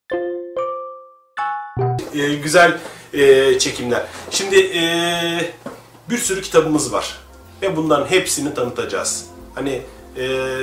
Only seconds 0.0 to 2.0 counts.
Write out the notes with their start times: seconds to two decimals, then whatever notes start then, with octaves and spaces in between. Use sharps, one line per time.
0.10 F4 C5 A6
0.57 C5 D6
1.37 G#5 C#6 E6 F#6 A6
1.77 B2 G4 F#5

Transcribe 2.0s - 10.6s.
e, güzel e, çekimler. Şimdi e, bir sürü kitabımız var ve bunların hepsini tanıtacağız. Hani e,